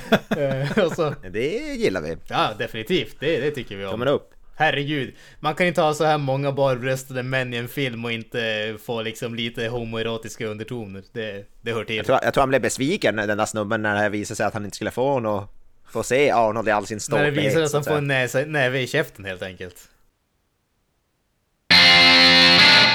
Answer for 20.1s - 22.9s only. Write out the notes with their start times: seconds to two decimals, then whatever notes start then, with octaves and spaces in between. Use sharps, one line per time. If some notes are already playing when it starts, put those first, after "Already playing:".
21.71 F2 C4
22.59 G#3 D4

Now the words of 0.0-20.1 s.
Eh, och så, Det gillar vi. ja definitivt, det, det tycker vi om. Tummen upp. Herregud, man kan inte ha så här många barbröstade män i en film och inte få liksom lite homoerotiska undertoner. Det, det hör till. Jag tror, jag tror han blev besviken den där snubben när det visade sig att han inte skulle få något... Få se Arnold i all sin När det stolthet. visar så att han får en näsa, näve i käften helt enkelt.